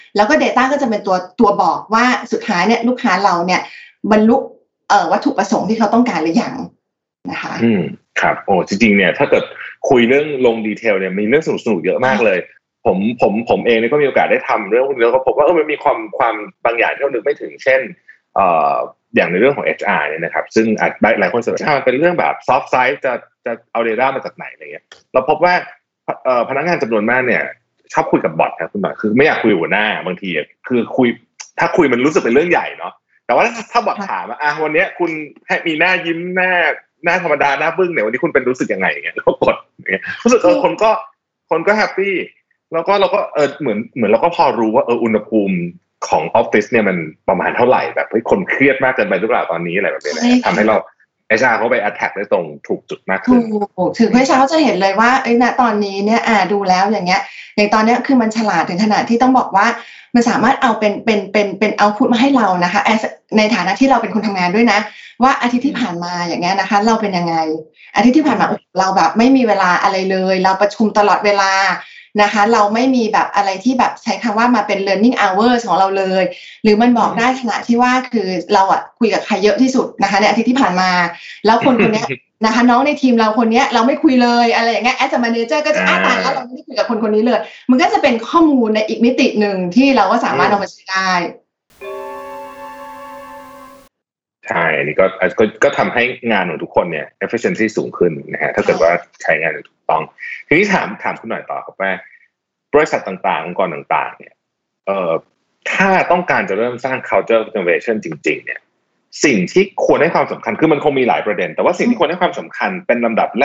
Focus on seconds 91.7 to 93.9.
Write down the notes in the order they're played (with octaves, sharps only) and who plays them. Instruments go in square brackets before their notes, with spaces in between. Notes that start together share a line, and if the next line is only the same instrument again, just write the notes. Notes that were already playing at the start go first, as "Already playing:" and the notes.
[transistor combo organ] C4 [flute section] C#4 C#5 C#6 [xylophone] G4 D#5 [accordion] A5